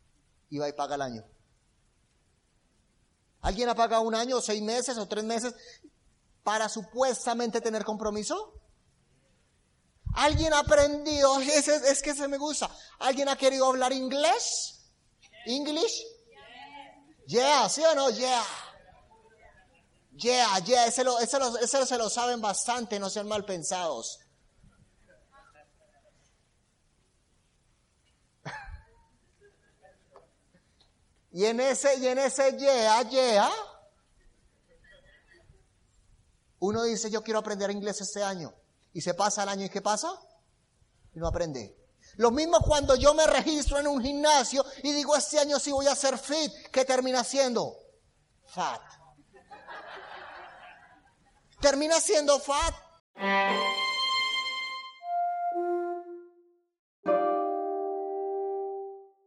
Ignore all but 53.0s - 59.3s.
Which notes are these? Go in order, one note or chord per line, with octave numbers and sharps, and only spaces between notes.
G3
C6
F5
F4
D#4 F4 G4 D5